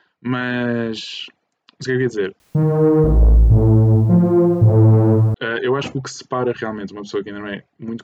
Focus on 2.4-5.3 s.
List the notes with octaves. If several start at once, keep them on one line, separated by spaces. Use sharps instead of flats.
D#3
A1
A2
F3
A2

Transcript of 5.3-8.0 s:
Uh, eu acho que o que separa realmente uma pessoa que ainda não é muito